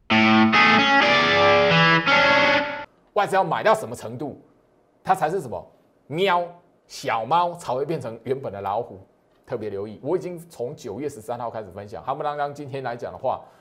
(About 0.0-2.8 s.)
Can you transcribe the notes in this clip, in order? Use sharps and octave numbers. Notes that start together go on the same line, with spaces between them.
A2
A3 G#4
C#4
G#4 D5
E3
C#4 D4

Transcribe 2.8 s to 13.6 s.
外资要买到什么程度，它才是什么喵小猫才会变成原本的老虎？特别留意，我已经从九月十三号开始分享，哈不啷当今天来讲的话，